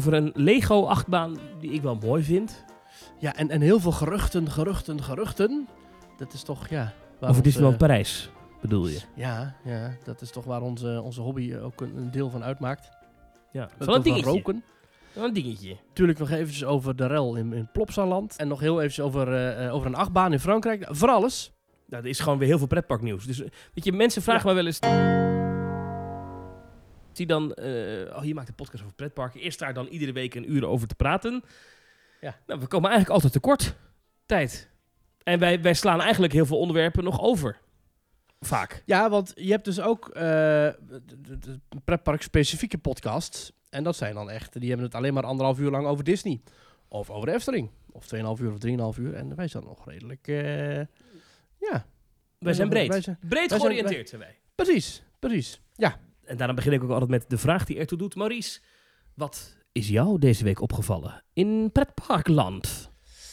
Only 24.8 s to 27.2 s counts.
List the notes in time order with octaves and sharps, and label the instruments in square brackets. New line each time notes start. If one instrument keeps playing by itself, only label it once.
[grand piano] F#2 C#3 [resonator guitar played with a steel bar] A#3